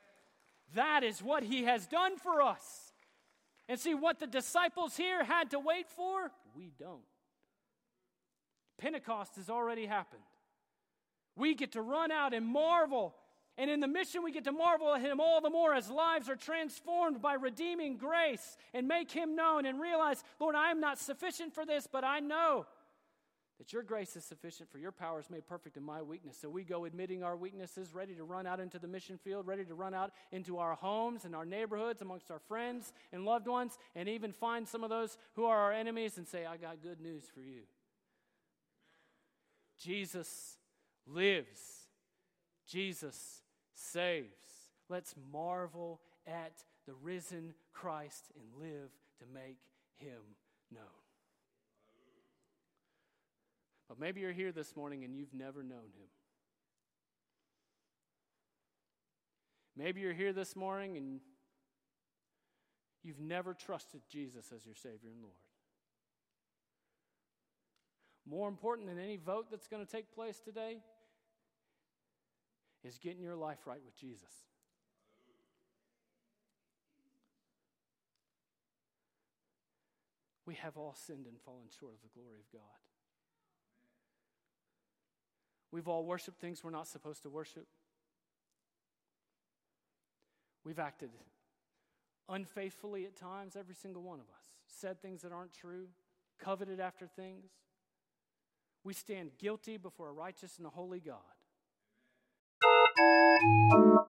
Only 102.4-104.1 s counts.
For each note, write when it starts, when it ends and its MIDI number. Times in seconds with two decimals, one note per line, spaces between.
102.62 102.84 69
102.62 102.84 71
102.62 102.84 77
102.62 102.84 81
102.62 102.84 82
102.62 102.84 87
102.97 103.36 64
102.97 103.36 74
102.97 103.36 78
102.97 103.36 81
102.97 103.36 92
103.41 103.72 45
103.41 103.72 80
103.72 103.96 56
103.72 103.96 57
103.72 103.96 63
103.72 103.96 66
103.72 103.96 69